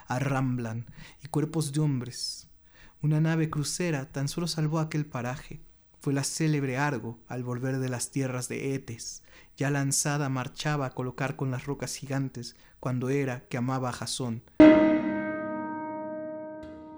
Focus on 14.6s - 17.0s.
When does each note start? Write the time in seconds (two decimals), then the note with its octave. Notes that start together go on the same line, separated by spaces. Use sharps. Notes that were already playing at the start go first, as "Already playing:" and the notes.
Already playing: D#4